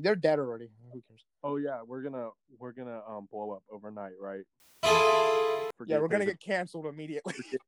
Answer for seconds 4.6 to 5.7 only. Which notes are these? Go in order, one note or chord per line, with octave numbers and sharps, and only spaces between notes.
E4 F4 G#4 A4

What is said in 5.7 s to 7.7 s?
Yeah, we're gonna get canceled immediately.